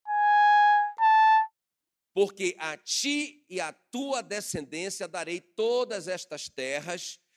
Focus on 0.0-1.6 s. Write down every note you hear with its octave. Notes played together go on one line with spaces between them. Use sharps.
G#5
A5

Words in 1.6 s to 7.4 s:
Porque a ti e a tua descendência darei todas estas terras